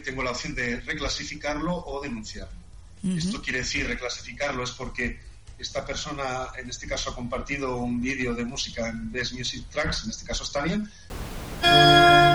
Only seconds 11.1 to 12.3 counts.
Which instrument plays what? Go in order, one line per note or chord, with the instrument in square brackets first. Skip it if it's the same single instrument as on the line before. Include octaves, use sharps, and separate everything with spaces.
[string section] D3 G#6 [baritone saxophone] F4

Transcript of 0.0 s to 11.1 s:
Tengo la opción de reclasificarlo o denunciarlo. Esto quiere decir reclasificarlo es porque esta persona, en este caso, ha compartido un vídeo de música en Best Music Tracks, en este caso está bien.